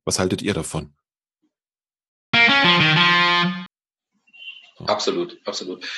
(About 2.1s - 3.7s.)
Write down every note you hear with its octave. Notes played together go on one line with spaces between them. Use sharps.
A#3
C#4
F3
D#3
F3